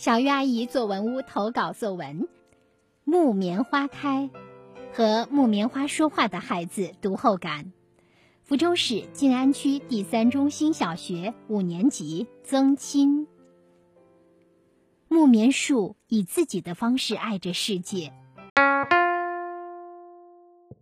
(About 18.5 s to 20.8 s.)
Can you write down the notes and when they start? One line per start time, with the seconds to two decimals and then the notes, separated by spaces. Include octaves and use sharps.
18.57 C#4
18.91 F4